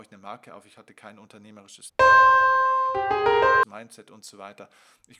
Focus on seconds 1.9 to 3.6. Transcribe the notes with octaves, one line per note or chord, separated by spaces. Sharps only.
C5
G4
G#4
A#4
C5